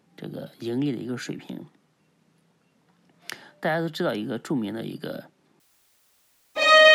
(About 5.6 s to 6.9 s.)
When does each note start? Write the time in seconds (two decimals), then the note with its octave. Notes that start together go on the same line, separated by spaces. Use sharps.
6.60 D#5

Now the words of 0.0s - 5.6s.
这个盈利的一个水平。大家都知道一个著名的一个